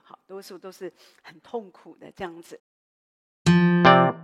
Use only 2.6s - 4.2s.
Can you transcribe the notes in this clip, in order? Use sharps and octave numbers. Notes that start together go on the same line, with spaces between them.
F3
C3 C4 D5